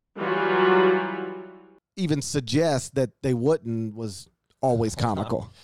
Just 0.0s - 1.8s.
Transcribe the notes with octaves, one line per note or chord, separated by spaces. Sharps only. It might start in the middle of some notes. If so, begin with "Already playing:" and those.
E3 F#3 G3 F4 F#4